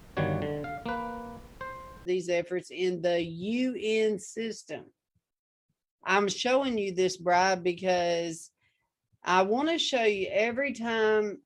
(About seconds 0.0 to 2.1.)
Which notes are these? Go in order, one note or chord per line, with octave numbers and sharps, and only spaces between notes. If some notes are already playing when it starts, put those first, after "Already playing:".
G1 D#3 G3 F#4 C#5
D3
F5
A#3 B4
C5